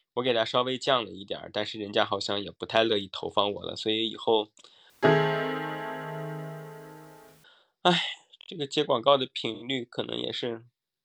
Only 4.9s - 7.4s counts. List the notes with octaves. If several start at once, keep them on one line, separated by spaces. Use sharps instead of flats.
D#3 A3 C4 G#4